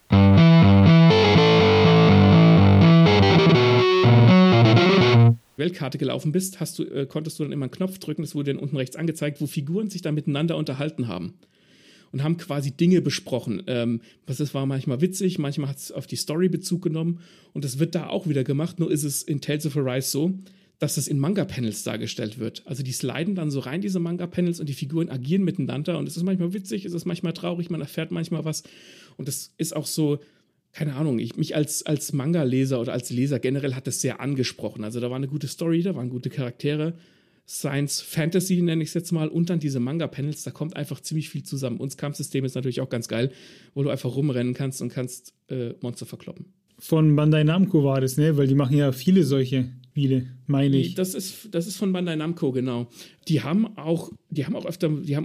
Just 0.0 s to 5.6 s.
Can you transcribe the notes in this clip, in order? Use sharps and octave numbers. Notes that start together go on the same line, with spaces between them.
G2
E3
G2
E3
G2 A4
G#4
E3 A4
G2
E3
G2
E3
G2
E3
G2 G#4
G4
E3 F#4
G4
G4
A#2 F#4
F#3
A#2
F#3
A#2 F4
E4
F#3 F4
G4
A#2 F#4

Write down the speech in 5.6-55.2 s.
Weltkarte gelaufen bist, hast du, äh, konntest du dann immer einen Knopf drücken, es wurde dann unten rechts angezeigt, wo Figuren sich dann miteinander unterhalten haben. Und haben quasi Dinge besprochen. Ähm, das war manchmal witzig, manchmal hat es auf die Story Bezug genommen. Und das wird da auch wieder gemacht, nur ist es in Tales of Arise so, dass das in Manga-Panels dargestellt wird. Also die sliden dann so rein, diese Manga-Panels, und die Figuren agieren miteinander. Und es ist manchmal witzig, es ist manchmal traurig, man erfährt manchmal was. Und das ist auch so, keine Ahnung, ich, mich als, als Manga-Leser oder als Leser generell hat das sehr angesprochen. Also da war eine gute Story, da waren gute Charaktere. Science Fantasy nenne ich es jetzt mal und dann diese Manga-Panels, da kommt einfach ziemlich viel zusammen. Und das Kampfsystem ist natürlich auch ganz geil, wo du einfach rumrennen kannst und kannst äh, Monster verkloppen. Von Bandai Namco war das, ne? Weil die machen ja viele solche Spiele, meine ich. Das ist, das ist von Bandai Namco, genau. Die haben auch, die haben auch öfter, die haben